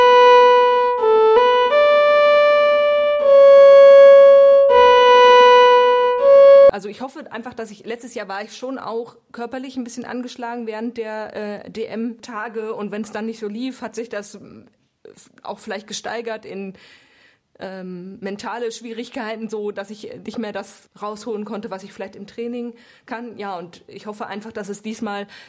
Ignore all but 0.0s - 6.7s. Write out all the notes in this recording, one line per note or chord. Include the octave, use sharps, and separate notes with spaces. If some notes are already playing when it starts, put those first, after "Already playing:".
Already playing: B4
A4
B4
D5
C#5
B4
C#5